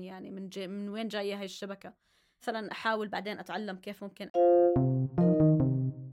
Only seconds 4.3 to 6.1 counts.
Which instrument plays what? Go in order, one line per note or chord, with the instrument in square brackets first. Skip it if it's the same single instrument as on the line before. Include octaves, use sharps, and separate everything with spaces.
[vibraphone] F4 C5 F5
[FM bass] C3
[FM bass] F3 [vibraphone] D#4 A#4 D#5
[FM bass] D#3
C3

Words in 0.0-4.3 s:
يعني من جي من وين جاية هاي الشبكة. مثلا أحاول بعدين أتعلم كيف ممكن